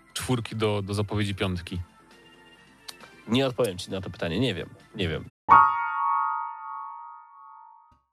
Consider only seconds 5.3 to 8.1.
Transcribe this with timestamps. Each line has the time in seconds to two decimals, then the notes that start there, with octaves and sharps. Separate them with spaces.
5.49 A5 A#5 C#6 D#6 F6